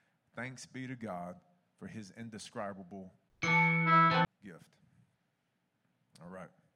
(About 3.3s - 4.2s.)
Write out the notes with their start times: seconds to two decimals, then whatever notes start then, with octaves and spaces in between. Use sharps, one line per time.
3.43 E3 A5 D6 C#7
3.86 E4
4.11 E3 C4 F#5 A5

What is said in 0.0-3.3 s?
Thanks be to God for his indescribable